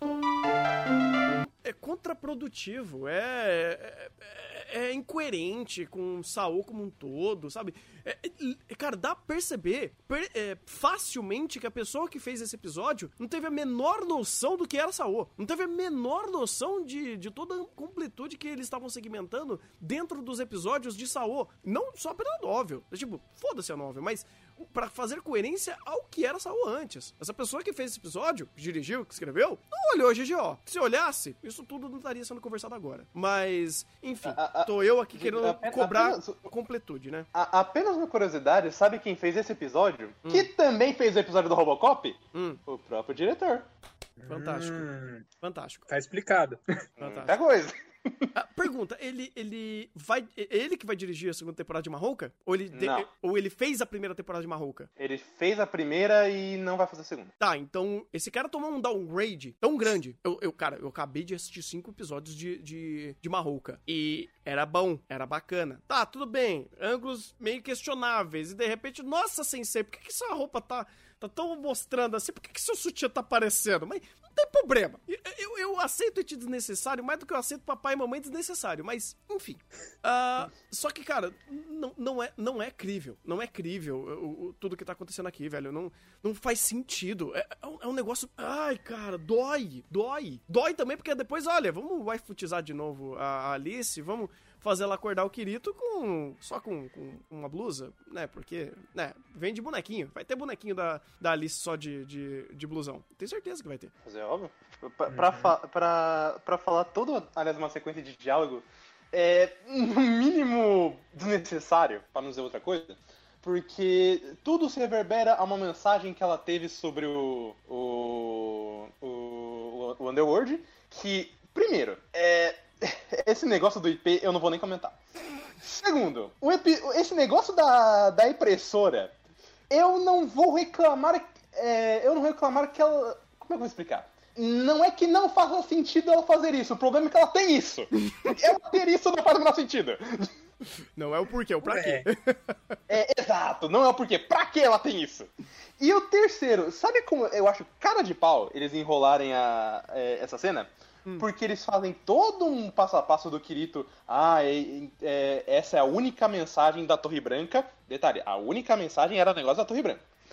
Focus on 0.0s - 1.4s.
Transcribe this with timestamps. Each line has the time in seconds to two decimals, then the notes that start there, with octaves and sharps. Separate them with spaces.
0.02 D4
0.22 B5 D6
0.43 D3 F5 A5
0.55 F5
0.65 E5 G5
0.86 C4 F5
1.00 E5
1.13 D5 F5
1.28 D3